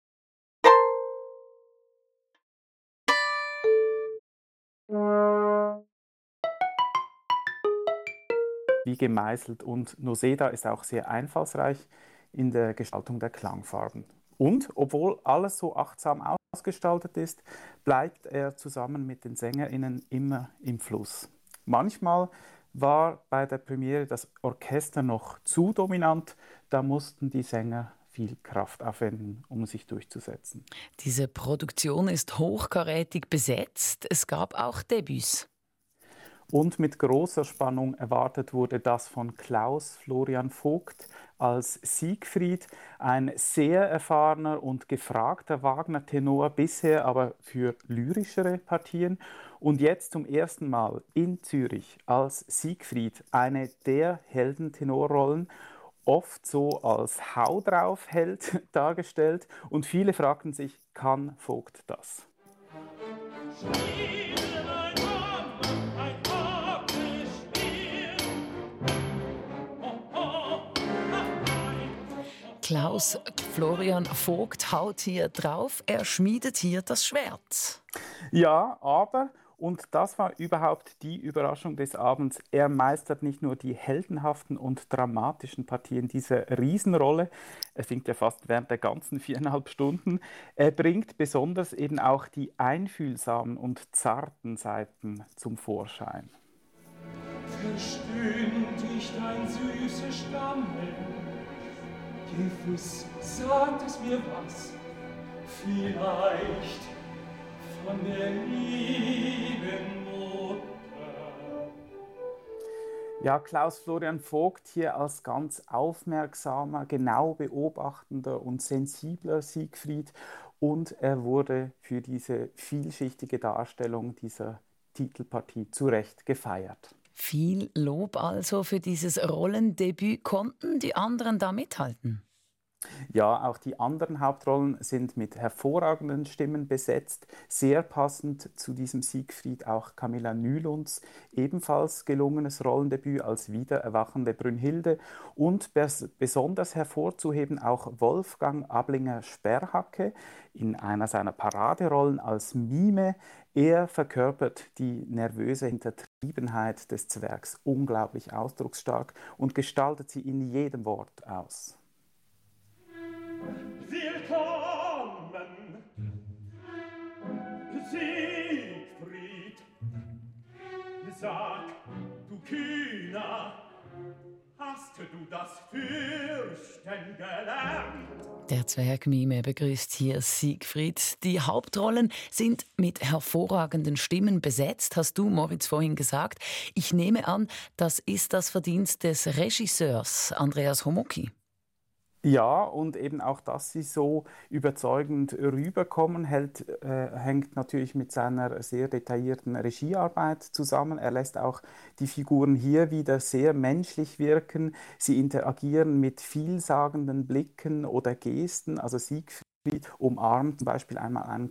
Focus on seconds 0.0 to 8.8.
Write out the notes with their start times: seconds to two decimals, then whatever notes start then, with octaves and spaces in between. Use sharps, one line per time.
0.64 A#4 C5 A5 C6
3.08 D5 B5
3.64 A4
4.92 G#3
6.44 E5
6.61 F#5
6.79 B5
6.95 C6
7.30 B5
7.47 A6
7.65 G#4
7.87 E5
8.07 D7
8.30 A#4
8.69 C5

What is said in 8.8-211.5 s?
wie gemeißelt und Noseda ist auch sehr einfallsreich in der Gestaltung der Klangfarben. Und obwohl alles so achtsam ausgestaltet ist, bleibt er zusammen mit den SängerInnen immer im Fluss. Manchmal war bei der Premiere das Orchester noch zu dominant, da mussten die Sänger viel Kraft aufwenden, um sich durchzusetzen. Diese Produktion ist hochkarätig besetzt. Es gab auch Debüts. Und mit großer Spannung erwartet wurde das von Klaus Florian Vogt als Siegfried, ein sehr erfahrener und gefragter Wagner-Tenor, bisher aber für lyrischere Partien. Und jetzt zum ersten Mal in Zürich als Siegfried, eine der Heldentenorrollen oft so als Hau drauf Held dargestellt und viele fragten sich, kann Vogt das? Klaus Florian Vogt haut hier drauf, er schmiedet hier das Schwert. Ja, aber und das war überhaupt die Überraschung des Abends. Er meistert nicht nur die heldenhaften und dramatischen Partien dieser Riesenrolle, er singt ja fast während der ganzen viereinhalb Stunden, er bringt besonders eben auch die einfühlsamen und zarten Seiten zum Vorschein. Verstöhnt ich dein süßes Stammeln, Gewiss sagt es mir was, vielleicht von der lieben Mutter. Ja, Klaus Florian Vogt hier als ganz aufmerksamer, genau beobachtender und sensibler Siegfried und er wurde für diese vielschichtige Darstellung dieser Titelpartie zu Recht gefeiert. Viel Lob also für dieses Rollendebüt. Konnten die anderen da mithalten? Ja, auch die anderen Hauptrollen sind mit hervorragenden Stimmen besetzt. Sehr passend zu diesem Siegfried auch Camilla Nylunds ebenfalls gelungenes Rollendebüt als wiedererwachende Brünnhilde und besonders hervorzuheben auch Wolfgang Ablinger-Sperrhacke in einer seiner Paraderollen als Mime. Er verkörpert die nervöse Hintertriebenheit des Zwergs unglaublich ausdrucksstark und gestaltet sie in jedem Wort aus. Willkommen, Siegfried. Sag, du Kühner, hast du das Fürchten gelernt? Der Zwergmime begrüßt hier Siegfried. Die Hauptrollen sind mit hervorragenden Stimmen besetzt, hast du, Moritz, vorhin gesagt. Ich nehme an, das ist das Verdienst des Regisseurs Andreas Homoki. Ja, und eben auch, dass sie so überzeugend rüberkommen, hält, äh, hängt natürlich mit seiner sehr detaillierten Regiearbeit zusammen. Er lässt auch die Figuren hier wieder sehr menschlich wirken. Sie interagieren mit vielsagenden Blicken oder Gesten. Also Siegfried umarmt zum Beispiel einmal einen